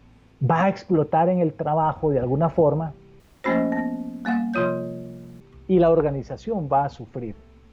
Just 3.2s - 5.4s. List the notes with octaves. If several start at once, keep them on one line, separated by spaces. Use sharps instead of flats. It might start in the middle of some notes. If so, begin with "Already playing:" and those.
F3 A3 A#3 C#4 F#4 C5
B3
G3 A#3 F5 F#5
C3 F3 F4 C#5 G6